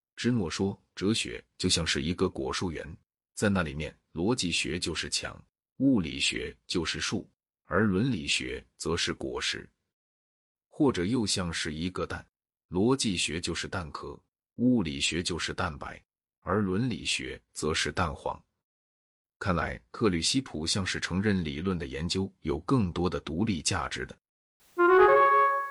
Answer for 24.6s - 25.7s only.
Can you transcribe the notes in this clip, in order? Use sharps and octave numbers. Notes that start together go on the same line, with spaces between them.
F4
F#4
G#4
C#5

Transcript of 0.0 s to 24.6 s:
芝诺说，哲学就像是一个果树园。在那里面，逻辑学就是墙，物理学就是树，而伦理学则是果实，或者又像是一个蛋，逻辑学就是蛋壳，物理学就是蛋白，而伦理学则是蛋黄。看来克吕西普像是承认理论的研究有更多的独立价值的，